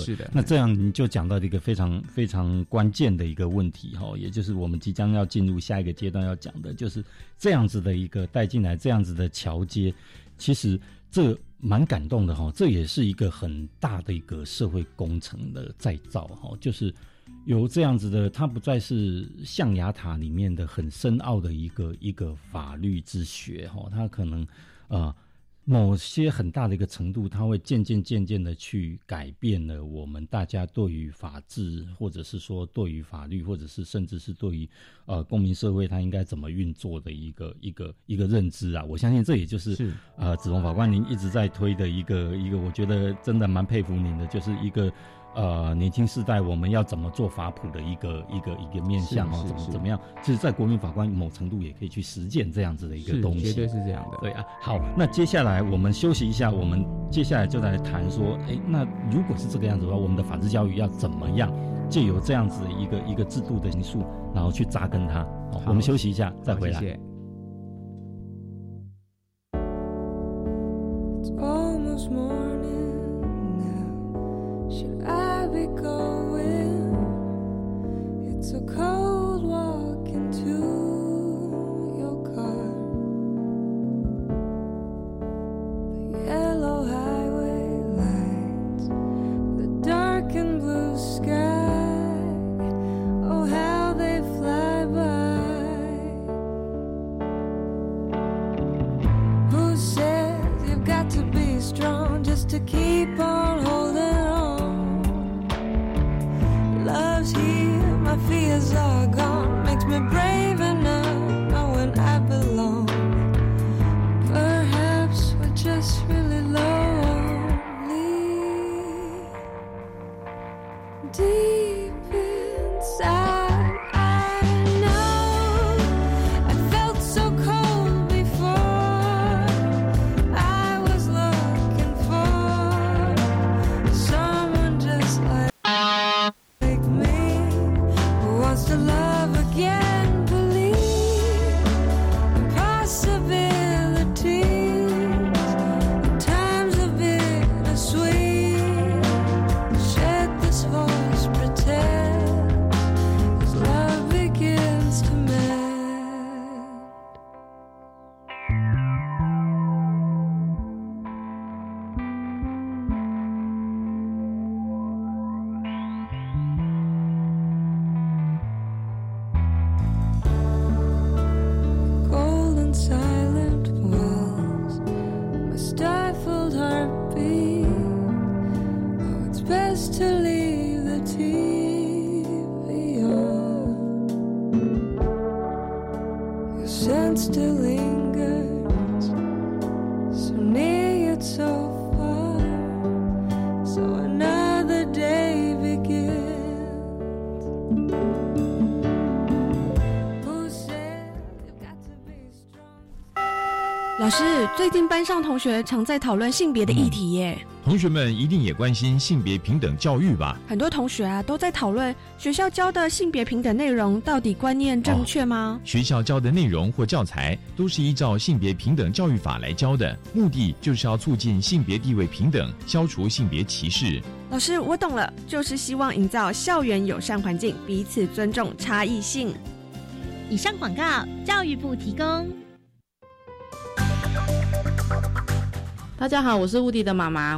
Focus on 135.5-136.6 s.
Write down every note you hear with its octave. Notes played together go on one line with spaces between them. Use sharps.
G#3 G#4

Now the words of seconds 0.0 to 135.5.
是的。那这样你就讲到一个非常非常关键的一个问题哈，也就是我们即将要进入下一个阶段要讲的，就是这样子的一个带进来，这样子的桥接，其实这蛮感动的哈，这也是一个很大的一个社会工程的再造哈，就是。有这样子的，它不再是象牙塔里面的很深奥的一个一个法律之学哈，它可能啊某些很大的一个程度，它会渐渐渐渐的去改变了我们大家对于法治，或者是说对于法律，或者是甚至是对于呃公民社会它应该怎么运作的一个一个一个认知啊。我相信这也就是是呃子龙法官您一直在推的一个一个，我觉得真的蛮佩服您的，就是一个。呃，年轻世代我们要怎么做法普的一个一个一个面向哦，是是怎么怎么样？其实，在国民法官某程度也可以去实践这样子的一个东西，绝对是这样的。对啊，好，那接下来我们休息一下，我们接下来就来谈说，哎，那如果是这个样子的话，我们的法治教育要怎么样借由这样子的一个一个制度的因素，然后去扎根它？好，我们休息一下，再回来。谢谢